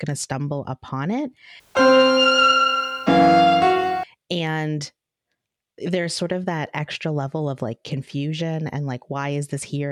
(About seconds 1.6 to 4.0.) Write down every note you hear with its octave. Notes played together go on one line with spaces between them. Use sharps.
C4 C5 F6
F#2 E3 F5
F#4